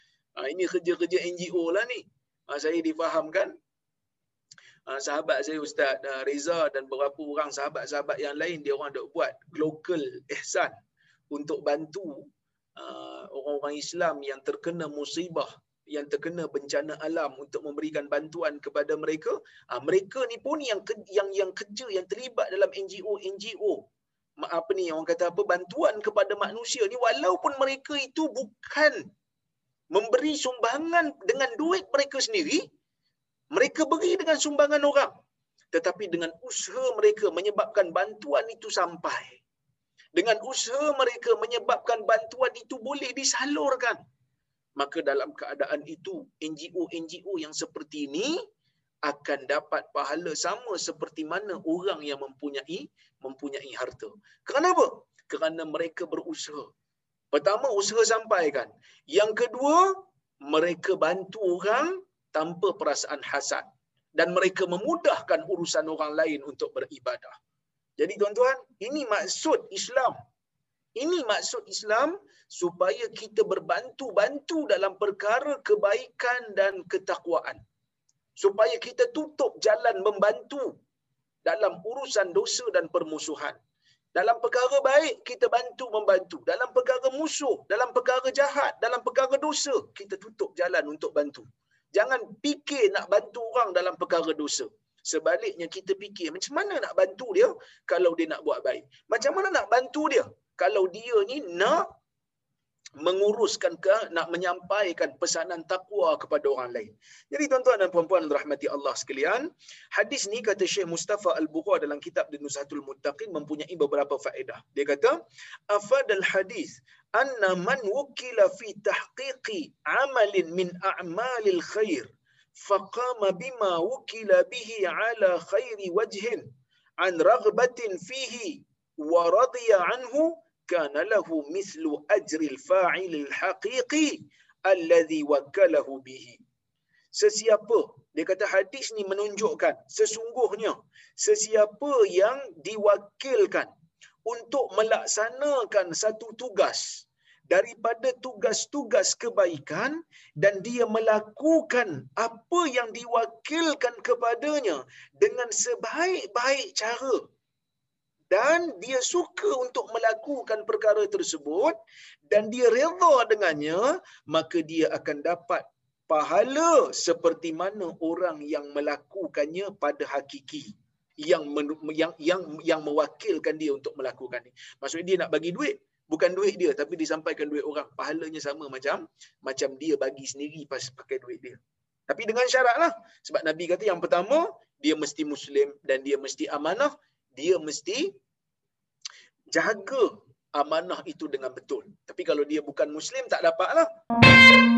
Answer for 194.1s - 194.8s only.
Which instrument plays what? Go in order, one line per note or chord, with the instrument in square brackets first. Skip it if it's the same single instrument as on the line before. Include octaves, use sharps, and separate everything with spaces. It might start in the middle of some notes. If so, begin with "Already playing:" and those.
Already playing: [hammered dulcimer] A#3
[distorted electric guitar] C5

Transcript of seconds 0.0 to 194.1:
Ha, ini kerja-kerja NGO lah ni. Ha, saya difahamkan. Ha, sahabat saya Ustaz uh, Reza dan beberapa orang sahabat-sahabat yang lain, dia orang dok buat local ihsan untuk bantu uh, orang-orang Islam yang terkena musibah yang terkena bencana alam untuk memberikan bantuan kepada mereka. Ha, mereka ni pun yang yang yang kerja yang terlibat dalam NGO NGO apa ni orang kata apa bantuan kepada manusia ni walaupun mereka itu bukan memberi sumbangan dengan duit mereka sendiri mereka beri dengan sumbangan orang tetapi dengan usaha mereka menyebabkan bantuan itu sampai dengan usaha mereka menyebabkan bantuan itu boleh disalurkan maka dalam keadaan itu NGO-NGO yang seperti ini akan dapat pahala sama seperti mana orang yang mempunyai mempunyai harta. Kenapa? Kerana mereka berusaha. Pertama usaha sampaikan. Yang kedua mereka bantu orang tanpa perasaan hasad dan mereka memudahkan urusan orang lain untuk beribadah. Jadi tuan-tuan, ini maksud Islam ini maksud Islam supaya kita berbantu-bantu dalam perkara kebaikan dan ketakwaan. Supaya kita tutup jalan membantu dalam urusan dosa dan permusuhan. Dalam perkara baik, kita bantu membantu. Dalam perkara musuh, dalam perkara jahat, dalam perkara dosa, kita tutup jalan untuk bantu. Jangan fikir nak bantu orang dalam perkara dosa. Sebaliknya kita fikir macam mana nak bantu dia kalau dia nak buat baik. Macam mana nak bantu dia kalau dia ni nak menguruskan ke nak menyampaikan pesanan takwa kepada orang lain. Jadi tuan-tuan dan puan-puan rahmati Allah sekalian, hadis ni kata Syekh Mustafa Al-Bukhari dalam kitab Nusatul Muttaqin mempunyai beberapa faedah. Dia kata, afadal hadis anna man wukila fi tahqiqi amalin min a'malil khair faqama bima wukila bihi ala khairi wajhin an raghbatin fihi wa radiya anhu كان له مثل أجر الفاعل الحقيقي الذي وكله به sesiapa dia kata hadis ni menunjukkan sesungguhnya sesiapa yang diwakilkan untuk melaksanakan satu tugas daripada tugas-tugas kebaikan dan dia melakukan apa yang diwakilkan kepadanya dengan sebaik-baik cara dan dia suka untuk melakukan perkara tersebut dan dia redha dengannya maka dia akan dapat pahala seperti mana orang yang melakukannya pada hakiki yang yang yang yang mewakilkan dia untuk melakukan ni. Maksudnya dia nak bagi duit, bukan duit dia tapi disampaikan duit orang. Pahalanya sama macam macam dia bagi sendiri pas pakai duit dia. Tapi dengan syarat lah. Sebab Nabi kata yang pertama, dia mesti Muslim dan dia mesti amanah. Dia mesti jaga amanah itu dengan betul. Tapi kalau dia bukan Muslim, tak dapat lah.